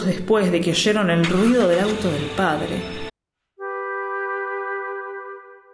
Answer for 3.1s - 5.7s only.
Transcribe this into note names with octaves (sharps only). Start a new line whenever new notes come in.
G4 B4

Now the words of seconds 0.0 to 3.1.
después de que oyeron el ruido del auto del padre,